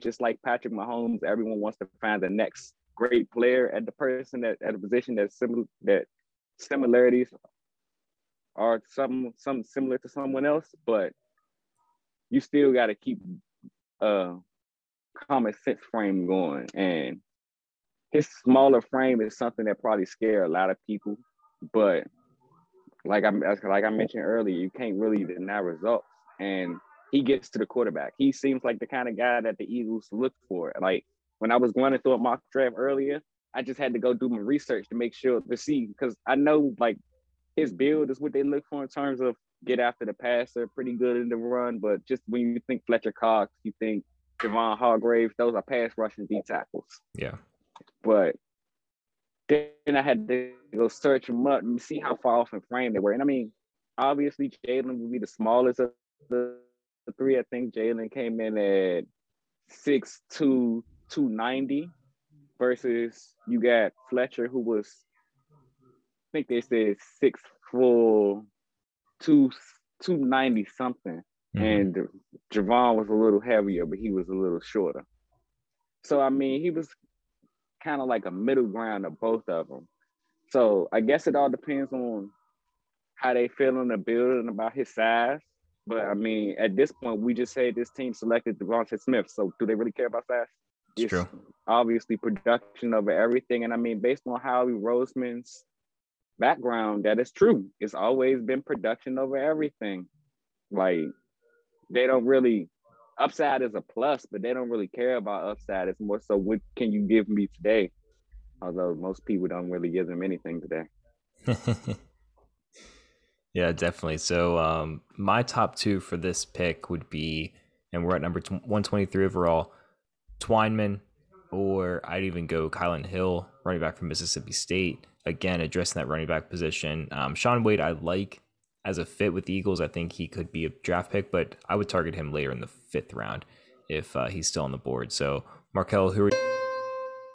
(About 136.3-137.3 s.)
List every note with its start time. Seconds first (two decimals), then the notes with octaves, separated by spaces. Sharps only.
136.31 C5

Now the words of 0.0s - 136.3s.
just like Patrick Mahomes, everyone wants to find the next great player at the person that at a position that's similar that similarities are some some similar to someone else, but you still got to keep uh common sense frame going. And his smaller frame is something that probably scare a lot of people. But like I like I mentioned earlier, you can't really deny results. And he gets to the quarterback. He seems like the kind of guy that the Eagles look for. Like when I was going through a mock draft earlier, I just had to go do my research to make sure to see because I know like his build is what they look for in terms of get after the passer, pretty good in the run. But just when you think Fletcher Cox, you think Javon Hargrave, those are pass rushing D tackles. Yeah. But then I had to go search them up and see how far off in frame they were. And I mean, obviously Jalen would be the smallest of the, three. I think Jalen came in at six two two ninety versus you got Fletcher who was I think they said six four two two ninety something. Mhm. And Javon was a little heavier, but he was a little shorter. So I mean, he was kind of like a middle ground of both of them. So I guess it all depends on how they feel in the building about his size. But I mean, at this point, we just say this team selected DeVonta Smith. So do they really care about size? It's true. Obviously, production over everything. And I mean, based on Howie Roseman's background, that is true. It's always been production over everything. Like they don't really upside is a plus, but they don't really care about upside. It's more so what can you give me today? Although most people don't really give them anything today. yeah, definitely. So, um, my top two for this pick would be, and we're at number tw- 123 overall, Twyman, or I'd even go Kylin Hill, running back from Mississippi State. Again, addressing that running back position. Um, Shaun Wade, I like as a fit with the Eagles. I think he could be a draft pick, but I would target him later in the fifth round if uh, he's still on the board. So, Markel, who are